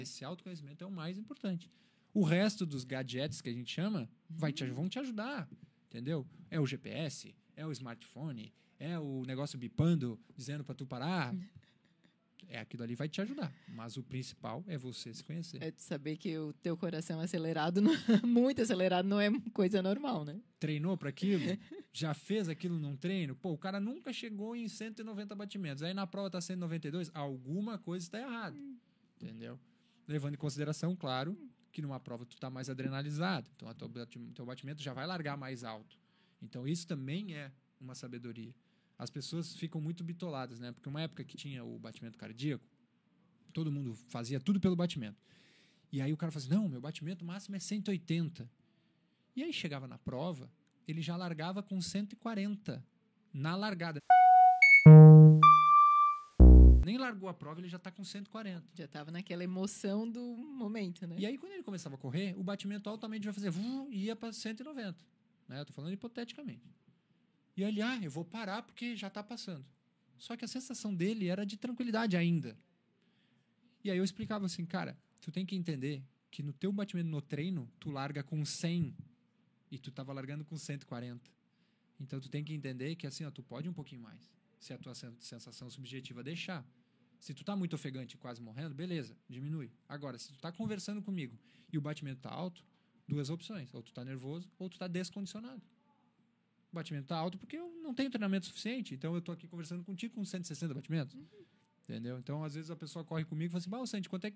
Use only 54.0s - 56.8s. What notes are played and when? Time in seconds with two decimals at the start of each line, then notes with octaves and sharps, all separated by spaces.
54.10 F#5
54.62 C#7
54.86 D#3
55.43 D6
56.40 B1